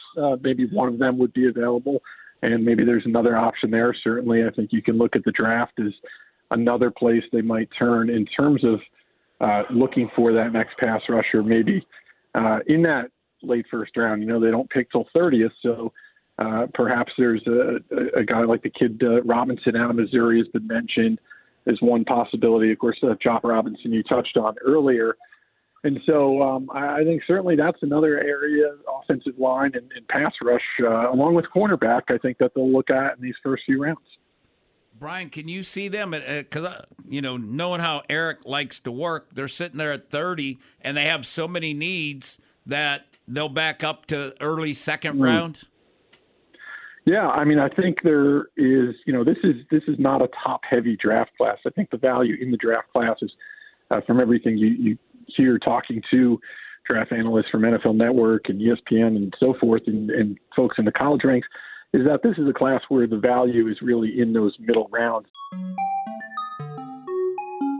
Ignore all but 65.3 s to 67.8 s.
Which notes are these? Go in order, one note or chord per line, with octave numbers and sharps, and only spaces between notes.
C#6
F#3
G5
A3
A6
D#6
D3
C4
F#4
G#5
C#4